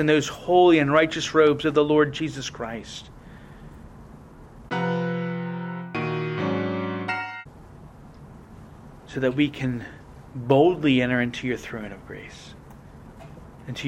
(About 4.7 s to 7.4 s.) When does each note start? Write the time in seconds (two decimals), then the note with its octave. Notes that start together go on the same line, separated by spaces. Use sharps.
4.71 C3 F3 B4 F#5 A#5 F#6
5.95 A#2 D#3 F#4 D7 D#7
6.38 G#2 F#3 C#4 D4
7.08 F#5 A#5 F6 A#6 C7 E7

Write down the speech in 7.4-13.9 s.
so that we can boldly enter into your throne of grace, into